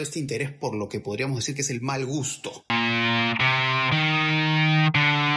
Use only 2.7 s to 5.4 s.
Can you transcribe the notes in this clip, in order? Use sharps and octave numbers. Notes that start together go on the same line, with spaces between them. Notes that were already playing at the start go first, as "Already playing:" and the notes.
Already playing: A#2
C3
D#3
D3